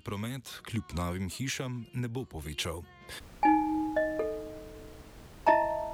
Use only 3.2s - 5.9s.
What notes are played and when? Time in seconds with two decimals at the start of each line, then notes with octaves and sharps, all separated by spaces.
3.43 D#4 G#5
3.96 D#5
4.19 A4
5.47 E4 D#5 E5 A5 A#5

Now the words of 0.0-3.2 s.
promet kljub novim hišam ne bo povečal.